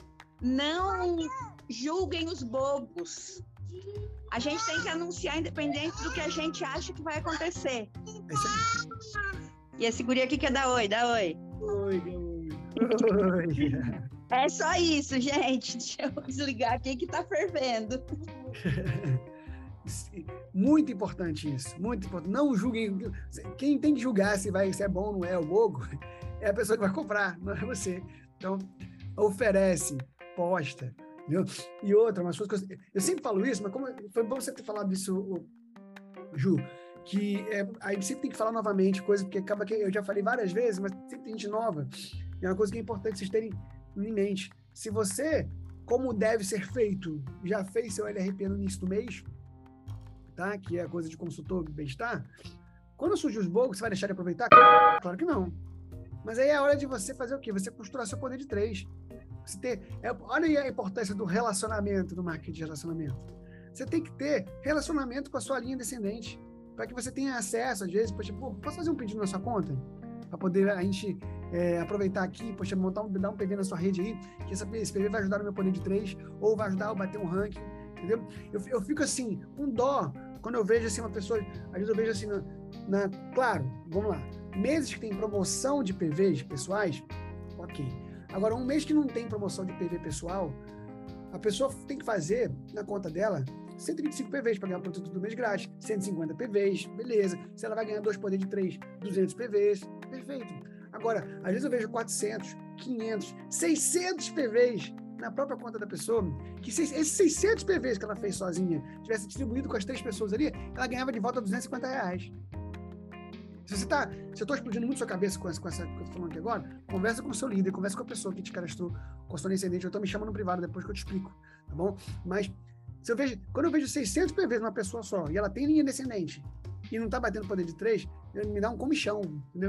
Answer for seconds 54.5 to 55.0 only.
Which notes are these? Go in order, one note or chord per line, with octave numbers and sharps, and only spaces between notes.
B4 D#5 G#5